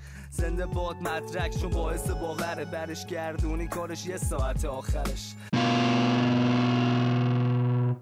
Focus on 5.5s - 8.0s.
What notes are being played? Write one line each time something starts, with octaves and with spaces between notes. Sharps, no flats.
B2 F4